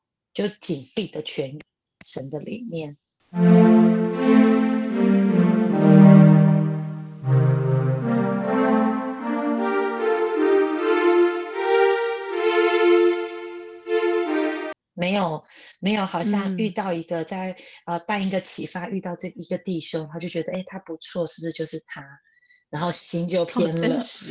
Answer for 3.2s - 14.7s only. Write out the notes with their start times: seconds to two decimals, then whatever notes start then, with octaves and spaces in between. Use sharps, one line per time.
3.31 F3 A3
4.09 A3 C4
4.87 G3 A#3
5.26 F3 A3
5.65 D#3 G3
7.21 C3 D#3
7.61 C3
7.99 G3 A#3
8.38 A3 C4
9.16 A#3 D4
9.55 G4 A#4
9.94 F4 A4
10.33 D#4 G4
10.72 F4 A4
11.50 G4 A#4
12.28 F4 A4
13.84 F4 A4
14.23 D#4 G4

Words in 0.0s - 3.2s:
就紧闭的全神的里面。